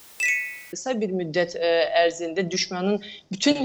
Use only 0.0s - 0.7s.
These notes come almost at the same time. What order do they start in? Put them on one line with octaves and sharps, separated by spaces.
E7 B6 D#7 C#7